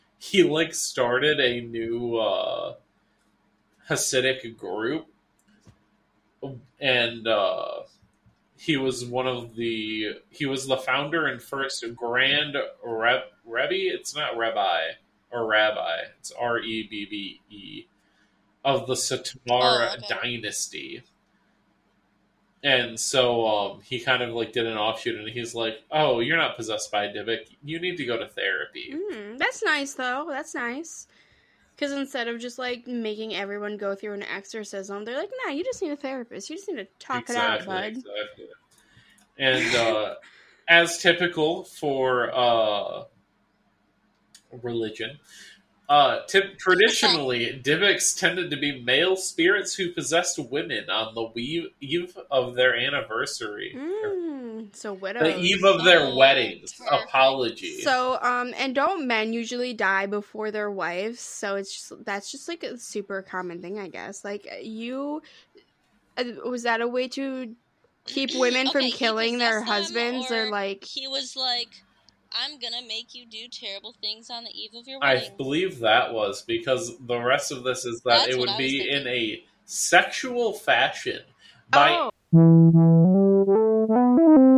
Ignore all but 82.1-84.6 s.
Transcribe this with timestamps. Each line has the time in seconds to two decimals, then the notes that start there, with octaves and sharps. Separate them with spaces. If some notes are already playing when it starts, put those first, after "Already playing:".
82.32 E3
82.73 E3
83.05 F#3
83.14 G3
83.46 G3
83.55 A3
83.88 A3
83.96 B3
84.17 E4
84.27 D#4
84.36 C4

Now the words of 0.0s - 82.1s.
He like started a new uh, Hasidic group and uh, he was one of the he was the founder and first grand Reb, Rebbe. It's not Rabbi or Rabbi. It's R E B B E of the Satmar Oh, okay. dynasty. And so um, he kind of like did an offshoot, and he's like, "Oh, you're not possessed by a Dybbuk. You need to go to therapy." Mm, that's nice though. That's nice. Because instead of just like making everyone go through an exorcism, they're like, "Nah, you just need a therapist. You just need to talk it out, bud." Exactly. And uh, as typical for uh, religion, uh, tip, traditionally, Dybbuks tended to be male spirits who possessed women on the eve, eve of their anniversary. Mm, so widows. The eve of their Oh, weddings. perfect. Apology. So, um, and don't men usually die before their wives? So it's just that's just like a super common thing, I guess. Like you, uh, was that a way to keep women from Okay, he killing their husbands, or, or like? He was like, I'm gonna make you do terrible things on the eve of your wedding. I believe that was because the rest of this is that That's it would be thinking. in a sexual fashion by Oh.